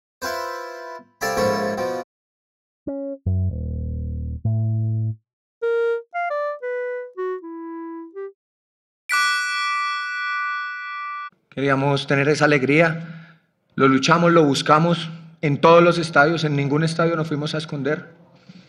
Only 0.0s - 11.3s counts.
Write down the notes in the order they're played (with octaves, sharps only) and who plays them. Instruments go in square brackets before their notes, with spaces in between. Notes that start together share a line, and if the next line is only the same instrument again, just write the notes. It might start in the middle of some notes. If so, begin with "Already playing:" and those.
[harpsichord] E4 F4 B4 C5
C2 A4 D5 F5 G#5 B5
A#1 G#2 F3 C#4 E4 A4
B2 F3
[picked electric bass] C#4
F#2
D#1
A2
[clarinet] A#4
F5
D5
B4
F#4
E4
G4
[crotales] D6 F#6 B6 D7